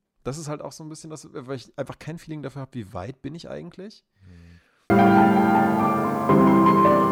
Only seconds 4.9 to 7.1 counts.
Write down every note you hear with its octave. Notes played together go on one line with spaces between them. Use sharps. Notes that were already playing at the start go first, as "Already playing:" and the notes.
Already playing: A2 G3 F5
G5
A5
G5
A5
D6
C6
C3 E3 G3 C6
C6
C6
D5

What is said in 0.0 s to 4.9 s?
Das ist halt auch so ein bisschen das, weil ich einfach kein Feeling dafür habe, wie weit bin ich eigentlich. Mhm.